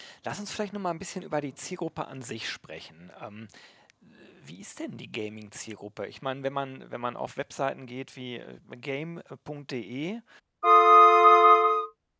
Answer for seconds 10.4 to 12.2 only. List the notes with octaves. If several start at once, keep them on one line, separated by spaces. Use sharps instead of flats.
F4 A4 C6 D#6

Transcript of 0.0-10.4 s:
Lass uns vielleicht noch mal ein bisschen über die Zielgruppe an sich sprechen. Ähm, wie ist denn die Gaming-Zielgruppe? Ich meine, wenn man, wenn man auf Webseiten geht wie äh, game.de,